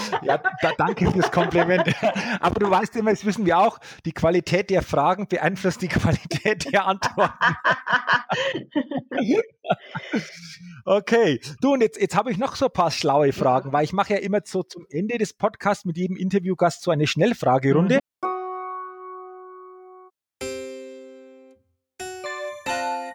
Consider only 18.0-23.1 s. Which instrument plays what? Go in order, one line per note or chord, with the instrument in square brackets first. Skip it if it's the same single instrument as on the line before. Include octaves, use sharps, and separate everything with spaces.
[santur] F#4 D#6
[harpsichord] C4 G4
F#4
[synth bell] D5 C6 A6
[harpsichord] C4 F4 [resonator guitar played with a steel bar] A5 [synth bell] F#6 A#6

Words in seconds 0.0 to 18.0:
ja da, danke fürs Kompliment. Aber du weißt immer, das wissen wir auch, die Qualität der Fragen beeinflusst die Qualität der Antworten. okay, du und jetzt, jetzt habe ich noch so ein paar schlaue Fragen, weil ich mache ja immer so zum Ende des Podcasts mit jedem Interviewgast so eine Schnellfragerunde.